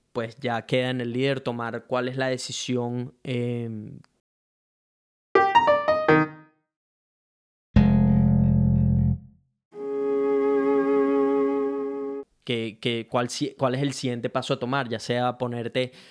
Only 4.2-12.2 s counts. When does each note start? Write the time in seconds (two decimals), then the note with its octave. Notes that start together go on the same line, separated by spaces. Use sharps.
5.35 G4
5.55 A#5
5.67 D5
5.88 D#5
6.08 D#3
7.76 F1 G#3
9.77 C#4 G#4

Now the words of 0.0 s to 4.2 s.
pues ya queda en el líder tomar cuál es la decisión em,